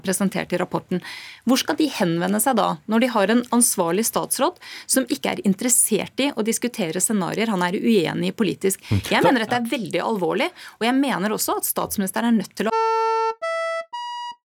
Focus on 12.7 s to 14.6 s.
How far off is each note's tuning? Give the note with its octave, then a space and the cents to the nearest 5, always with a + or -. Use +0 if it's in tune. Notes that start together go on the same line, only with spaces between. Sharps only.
A4 +35
E5 +0
B5 -45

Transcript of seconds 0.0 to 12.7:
presentert i rapporten, hvor skal de henvende seg da, når de har en ansvarlig statsråd som ikke er interessert i å diskutere scenarioer han er uenig i politisk? Jeg mener dette er veldig alvorlig, og jeg mener også at statsministeren er nødt til